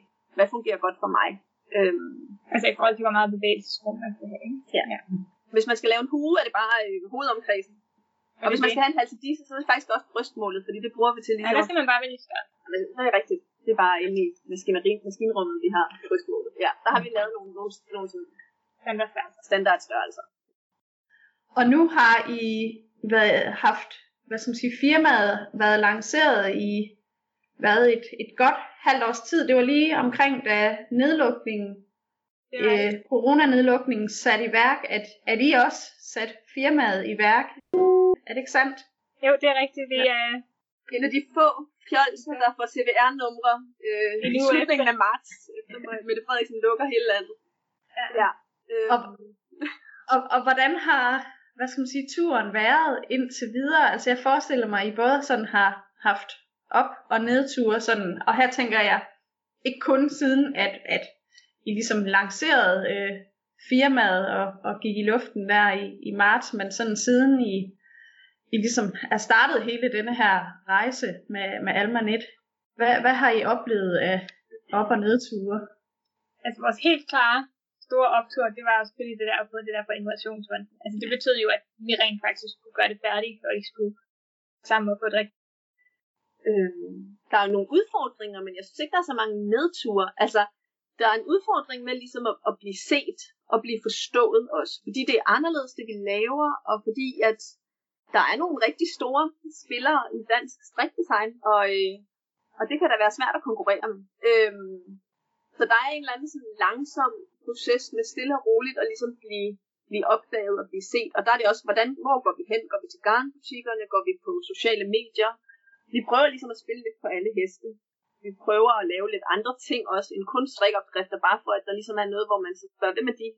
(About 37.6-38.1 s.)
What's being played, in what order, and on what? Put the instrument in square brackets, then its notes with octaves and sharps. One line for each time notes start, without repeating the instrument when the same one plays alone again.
[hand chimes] F#4